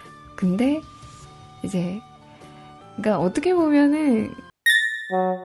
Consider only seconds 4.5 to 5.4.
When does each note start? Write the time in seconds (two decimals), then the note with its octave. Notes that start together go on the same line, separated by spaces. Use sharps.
4.66 A6 A#6
5.11 F#3